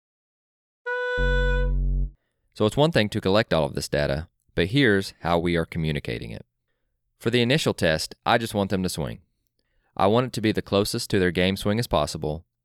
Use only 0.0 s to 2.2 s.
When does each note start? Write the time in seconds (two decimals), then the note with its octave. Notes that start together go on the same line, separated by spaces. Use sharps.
0.87 B4
1.18 F#1